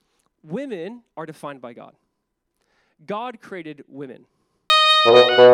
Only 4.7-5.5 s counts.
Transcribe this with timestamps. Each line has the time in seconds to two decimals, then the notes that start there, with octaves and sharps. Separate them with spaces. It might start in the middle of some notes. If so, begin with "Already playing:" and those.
Already playing: D#5
5.06 A#2
5.12 B2 D#5
5.29 F#5
5.38 B2